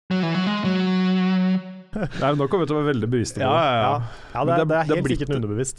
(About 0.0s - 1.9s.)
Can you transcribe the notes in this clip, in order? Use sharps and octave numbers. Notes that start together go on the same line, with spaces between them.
F#3
E3
F#3
G#3
F#3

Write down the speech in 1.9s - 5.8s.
Nei, men Nå kommer vi til å være veldig bevisste på Ja, det. ja, ja. Ja, det, det- er- det er det er helt blitt- sikkert underbevisst.